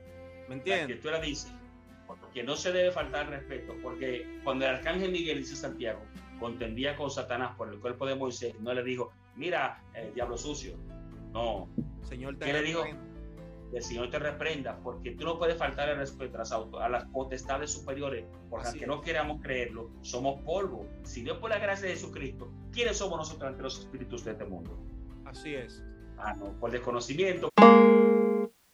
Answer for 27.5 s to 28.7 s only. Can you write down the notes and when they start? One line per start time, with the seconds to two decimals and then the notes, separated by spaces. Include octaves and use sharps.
27.58 G#3 A#3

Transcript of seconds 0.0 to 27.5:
¿Me entiendes? Que tú la dices, porque no se debe faltar respeto, porque cuando el arcángel Miguel dice Santiago, contendía con Satanás por el cuerpo de Moisés, no le dijo, mira, eh, diablo sucio. No. Señor te ¿Qué le dijo? El Señor te reprenda, porque tú no puedes faltar el respeto a las, potestades superiores, porque aunque no queramos creerlo, somos polvo. Si Dios por la gracia de Jesucristo, ¿quiénes somos nosotros ante los espíritus de este mundo? Así es. Ah, no, por desconocimiento